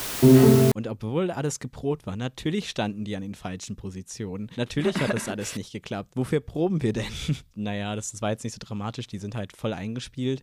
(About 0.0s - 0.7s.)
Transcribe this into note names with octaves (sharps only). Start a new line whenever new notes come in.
C3
A3